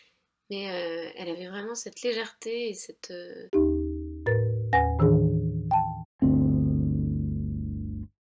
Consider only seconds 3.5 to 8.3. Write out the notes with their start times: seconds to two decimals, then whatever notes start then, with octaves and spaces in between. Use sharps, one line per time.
3.53 D#2 D#4 G4
4.26 A2 A#4 B4 A6
4.73 D#2 B4 F#5 G#5 A#6
4.99 A2 D#3 E3 D4 G#4
5.71 G5 A5
6.22 G1 D2 C4